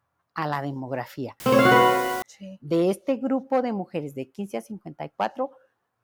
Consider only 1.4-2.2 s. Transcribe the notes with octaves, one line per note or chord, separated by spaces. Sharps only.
C4
C#5
F5
F#4
B4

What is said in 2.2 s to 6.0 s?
Sí. De este grupo de mujeres de 15 a 54,